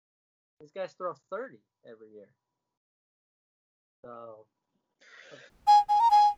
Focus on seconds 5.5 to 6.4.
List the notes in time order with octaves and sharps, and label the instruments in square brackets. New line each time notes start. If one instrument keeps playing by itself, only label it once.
[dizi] G#5
G#5
A#5
G#5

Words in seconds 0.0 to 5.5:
These guys throw 30 every year. So